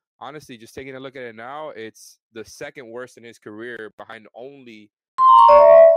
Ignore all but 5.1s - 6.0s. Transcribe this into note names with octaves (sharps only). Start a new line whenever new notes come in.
C6
A#5
C#6
D5
E5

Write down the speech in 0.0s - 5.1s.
honestly, just taking a look at it now, it's the second worst in his career, behind only